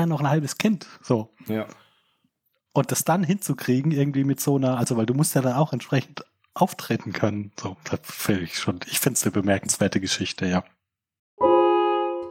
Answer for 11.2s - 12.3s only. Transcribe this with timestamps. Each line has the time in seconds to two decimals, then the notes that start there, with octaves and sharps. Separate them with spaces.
11.41 F4 G#4 C5 B5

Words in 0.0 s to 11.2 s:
ja noch ein halbes Kind, so. Ja. Und das dann hinzukriegen, irgendwie mit so einer, also weil du musst ja dann auch entsprechend auftreten können. So, das finde ich schon, ich finde es eine bemerkenswerte Geschichte, ja.